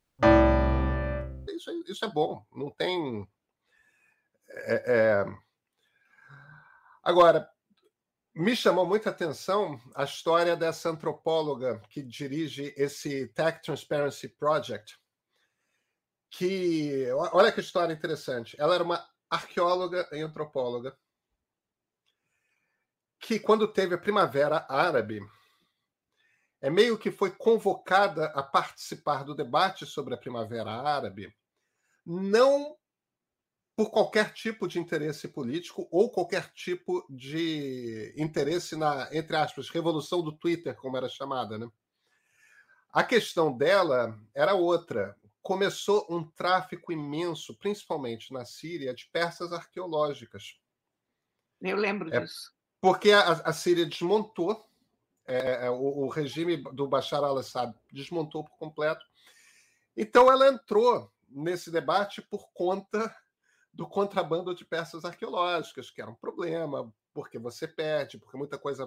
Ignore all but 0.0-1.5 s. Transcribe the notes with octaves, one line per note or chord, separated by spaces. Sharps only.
C2 A2 D5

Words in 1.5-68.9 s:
Isso, isso é bom, não tem. É, é... Agora, me chamou muita atenção a história dessa antropóloga que dirige esse Tech Transparency Project, que olha que história interessante. Ela era uma arqueóloga e antropóloga que quando teve a Primavera Árabe é meio que foi convocada a participar do debate sobre a Primavera Árabe, não por qualquer tipo de interesse político ou qualquer tipo de interesse na, entre aspas, revolução do Twitter, como era chamada, né? A questão dela era outra. Começou um tráfico imenso, principalmente na Síria, de peças arqueológicas. Eu lembro é, disso. Porque a, a Síria desmontou, é, é o, o regime do Bashar al-Assad desmontou por completo. Então ela entrou nesse debate por conta do contrabando de peças arqueológicas, que era um problema, porque você perde, porque muita coisa